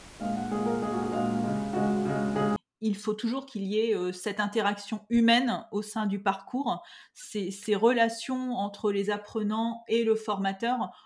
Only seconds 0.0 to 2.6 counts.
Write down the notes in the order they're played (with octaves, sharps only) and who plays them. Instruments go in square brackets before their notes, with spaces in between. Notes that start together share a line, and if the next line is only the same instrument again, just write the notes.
[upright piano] A#2 G#3 F5
F#5
A#2 G#3 G#4
A#4
A#2 G#3 G#4
F#4
G#4
A#2 G#3 F5
C#3 G#3
C#3 G#3 F#4
C#3 G#3
C#3 G#3 G#4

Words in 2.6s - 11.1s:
il faut toujours qu'il y ait euh, cette interaction humaine au sein du parcours, ces, relations entre les apprenants et le formateur